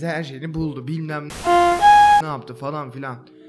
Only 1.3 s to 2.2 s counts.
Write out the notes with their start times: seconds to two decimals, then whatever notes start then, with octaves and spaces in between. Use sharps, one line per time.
1.45 F4
1.81 G#5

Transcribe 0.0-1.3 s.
her şeyini buldu bilmem